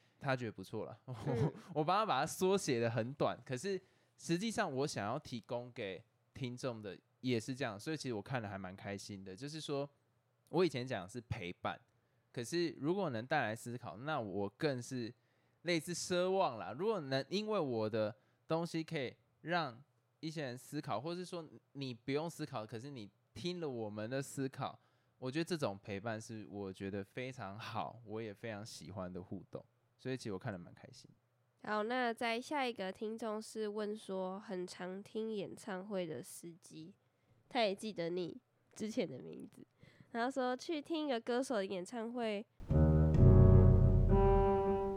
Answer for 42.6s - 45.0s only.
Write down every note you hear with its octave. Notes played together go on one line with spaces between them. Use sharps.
D#2 C#3
E1 C2 F#2 A3
G3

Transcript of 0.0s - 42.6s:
他觉得不错了。我我帮他把它缩写的很短，可是实际上我想要提供给听众的也是这样，所以其实我看了还蛮开心的。就是说我以前讲是陪伴，可是如果能带来思考，那我更是类似奢望啦。如果能因为我的东西可以让一些人思考，或是说你不用思考，可是你听了我们的思考，我觉得这种陪伴是我觉得非常好，我也非常喜欢的互动，所以其实我看得蛮开心。好，那在下一个听众是问说，很常听演唱会的司机，他也记得你之前的名字，然后说去听一个歌手的演唱会。